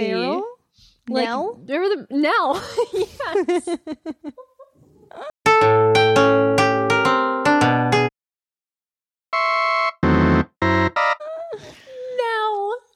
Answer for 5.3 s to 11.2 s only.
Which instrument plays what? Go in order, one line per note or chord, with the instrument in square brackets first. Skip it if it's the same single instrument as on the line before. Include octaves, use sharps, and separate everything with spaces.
[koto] A4
A2
G5
C#4
G4
A#4
C4
D4
B2
G#4
[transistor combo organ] E5 C6 C#6
E2 D#3 F#3 A3 C4
F#2 E4 C5 A#5
D5 D#5 F5 A#5 B5 E6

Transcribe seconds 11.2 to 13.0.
Nell.